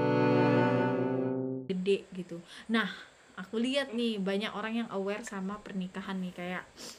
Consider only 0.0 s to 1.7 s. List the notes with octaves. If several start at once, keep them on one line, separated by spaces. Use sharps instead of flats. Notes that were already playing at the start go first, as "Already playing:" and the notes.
Already playing: B2 D3 F#3 B3 D4
C3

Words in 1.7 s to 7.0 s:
gede gitu. Nah aku lihat nih banyak orang yang aware sama pernikahan nih kayak